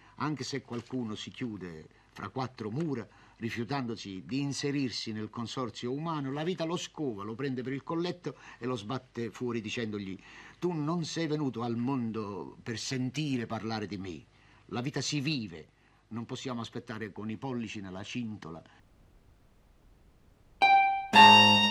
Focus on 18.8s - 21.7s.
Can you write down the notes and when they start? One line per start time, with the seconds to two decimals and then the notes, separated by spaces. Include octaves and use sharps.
20.62 G5
21.13 G#2 A5 A#5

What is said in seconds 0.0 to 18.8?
anche se qualcuno si chiude fra quattro mura, rifiutandosi di inserirsi nel consorzio umano, la vita lo scova, lo prende per il colletto e lo sbatte fuori dicendogli tu non sei venuto al mondo per sentire parlare di me. La vita si vive, non possiamo aspettare con i pollici nella cintola